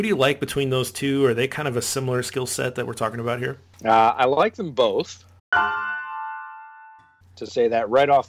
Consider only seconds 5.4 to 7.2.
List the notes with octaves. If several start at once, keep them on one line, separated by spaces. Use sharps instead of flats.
A5 C6 D6 F6 F#6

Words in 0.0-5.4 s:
do you like between those two? Are they kind of a similar skill set that we're talking about here? Uh, I like them both.